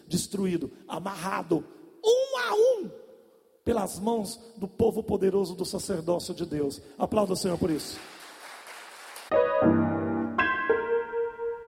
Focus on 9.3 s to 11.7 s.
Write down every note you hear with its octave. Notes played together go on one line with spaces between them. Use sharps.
B4 C#5 D#5
G2 A#2 E3
C6 G6 G#6 B6 E7
A#4